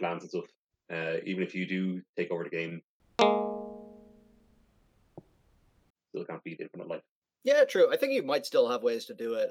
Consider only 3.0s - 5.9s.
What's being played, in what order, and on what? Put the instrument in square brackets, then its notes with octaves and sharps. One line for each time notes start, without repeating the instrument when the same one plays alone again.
[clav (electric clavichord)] G#3 A#3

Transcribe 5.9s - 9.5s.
still can't beat Infinite Life. Yeah, true. I think you might still have ways to do it.